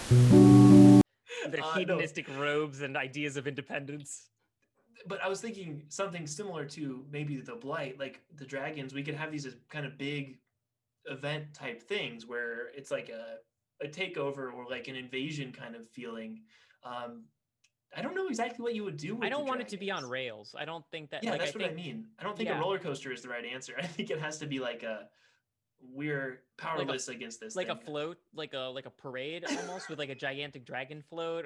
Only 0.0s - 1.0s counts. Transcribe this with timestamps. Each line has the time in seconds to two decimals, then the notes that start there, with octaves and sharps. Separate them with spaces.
0.11 B2
0.31 G3 D4 F#4
0.51 B2
0.70 G3 D4 F#4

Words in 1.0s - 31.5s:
Their Uh, no. hedonistic robes and ideas of independence. But I was thinking something similar to maybe the blight, like the dragons. We could have these as kind of big event type things where it's like a a takeover or like an invasion kind of feeling. Um, I don't know exactly what you would do. With I don't want it to be on rails. I don't think that. Yeah, like, that's I what I mean. I don't think yeah. a roller coaster is the right answer. I think it has to be like a we're powerless against this. like a float, like a like a parade almost with like a gigantic dragon float,